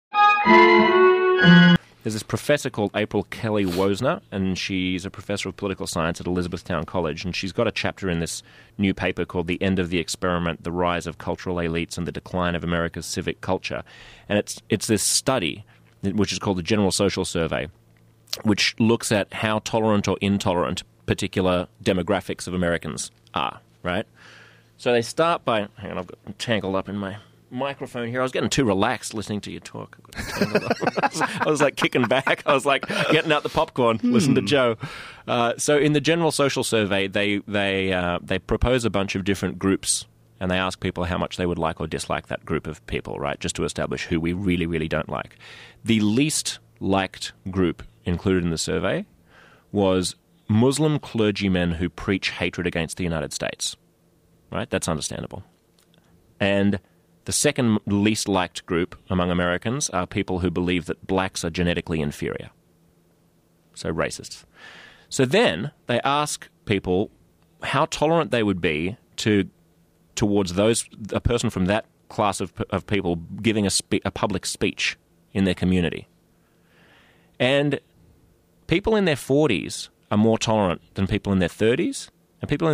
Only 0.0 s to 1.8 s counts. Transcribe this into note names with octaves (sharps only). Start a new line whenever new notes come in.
G#5 D#6
A3 F4 B5 C7
F#4
F3 F#6 G#6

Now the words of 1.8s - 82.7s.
there's this professor called April Kelly Woessner, and she's a professor of political science at Elizabethtown College, and she's got a chapter in this new paper called "The End of the Experiment: The Rise of Cultural Elites and the Decline of America's Civic Culture," and it's it's this study which is called the General Social Survey, which looks at how tolerant or intolerant particular demographics of Americans are, right? So they start by, hang on, I've got tangled up in my microphone here. I was getting too relaxed listening to you talk. I got tangled up. I, was, I was like kicking back. I was like getting out the popcorn, listen to Joe. Uh, so in the General Social Survey, they they uh, they propose a bunch of different groups. And they ask people how much they would like or dislike that group of people, right? Just to establish who we really, really don't like. The least liked group included in the survey was Muslim clergymen who preach hatred against the United States. Right? That's understandable. And the second least liked group among Americans are people who believe that blacks are genetically inferior. So racists. So then they ask people how tolerant they would be to towards those a person from that class of, of people giving a, spe- a public speech in their community. And people in their 40s are more tolerant than people in their 30s, and people in